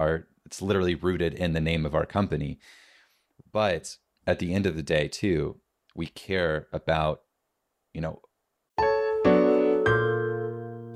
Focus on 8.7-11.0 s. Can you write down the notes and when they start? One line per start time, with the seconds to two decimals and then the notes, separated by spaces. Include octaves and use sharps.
8.78 A4 C#5 A5
9.25 F#3 B3 D4
9.86 A#2 F4 G6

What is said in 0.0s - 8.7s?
Our it's literally rooted in the name of our company. But at the end of the day, too, we care about you know